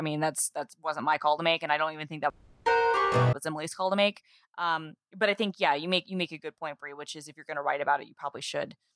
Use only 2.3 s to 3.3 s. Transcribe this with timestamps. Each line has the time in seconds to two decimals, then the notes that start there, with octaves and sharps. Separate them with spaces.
2.66 A#4 C5 F#5
2.94 G4 G#4 C#6
3.12 G2 B2 E3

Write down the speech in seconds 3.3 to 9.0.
was Emily's call to make. Um, but I think yeah, you make you make a good point, Brie, which is if you're going to write about it, you probably should